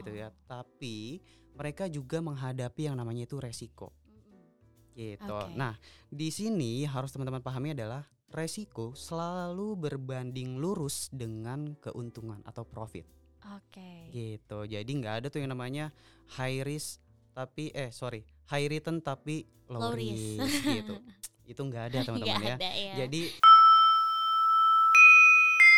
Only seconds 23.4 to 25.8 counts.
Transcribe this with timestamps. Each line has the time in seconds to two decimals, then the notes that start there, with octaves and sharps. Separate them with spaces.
23.43 E6
24.95 D#7
25.60 C7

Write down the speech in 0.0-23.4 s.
gitu ya. Tapi mereka juga menghadapi yang namanya itu resiko, gitu. Oke. Nah, di sini harus teman-teman pahami adalah resiko selalu berbanding lurus dengan keuntungan atau profit, Oke. gitu. Jadi nggak ada tuh yang namanya high risk tapi eh sorry high return tapi low, Low risk. risk, gitu. Itu nggak ada teman-teman ya. ada ya. Jadi